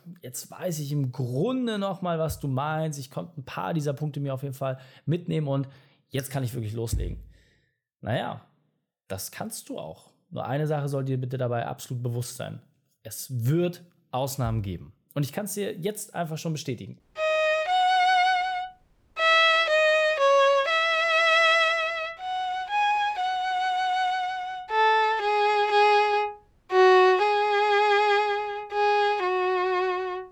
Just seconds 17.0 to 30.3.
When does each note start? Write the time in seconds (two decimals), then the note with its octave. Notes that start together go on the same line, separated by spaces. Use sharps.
17.18 D#5
17.68 F#5
19.19 E5
19.69 D#5
20.20 C#5
20.70 E5
22.20 F#5
22.70 G#5
23.20 F#5
24.71 A4
25.21 G#4
25.71 G#4
26.72 F#4
27.22 G#4
28.73 G#4
29.23 F#4